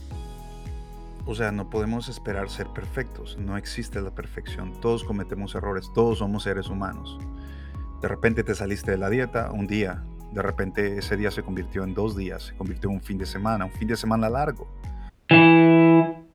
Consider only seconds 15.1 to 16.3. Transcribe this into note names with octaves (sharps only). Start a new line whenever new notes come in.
E3 E4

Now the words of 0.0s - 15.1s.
O sea, no podemos esperar ser perfectos. No existe la perfección. Todos cometemos errores. Todos somos seres humanos. De repente te saliste de la dieta un día. De repente ese día se convirtió en dos días. Se convirtió en un fin de semana. Un fin de semana largo